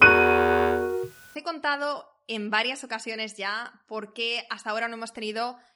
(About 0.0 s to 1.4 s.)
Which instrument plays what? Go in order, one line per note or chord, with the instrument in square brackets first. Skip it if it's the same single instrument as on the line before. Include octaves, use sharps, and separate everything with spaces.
[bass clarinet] E2 [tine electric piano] F#4 A#4 C#6 [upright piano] F#6 D#7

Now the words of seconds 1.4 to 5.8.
he contado en varias ocasiones ya por qué hasta ahora no hemos tenido